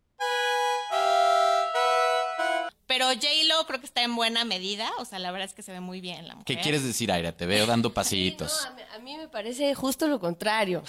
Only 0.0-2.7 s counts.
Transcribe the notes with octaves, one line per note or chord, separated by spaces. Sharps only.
B4 G#5
G4 E5 F5
B4 E5 F#5
E4 F4 F#5